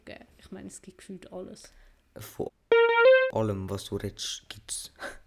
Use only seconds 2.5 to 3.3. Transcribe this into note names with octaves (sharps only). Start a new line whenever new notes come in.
A#4
A#4
C5